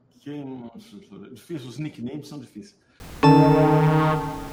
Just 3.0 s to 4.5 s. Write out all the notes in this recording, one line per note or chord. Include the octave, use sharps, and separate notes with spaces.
D3 D#3 C#4 A4 A5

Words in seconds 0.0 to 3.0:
quem, difícil, os nicknames são difíceis,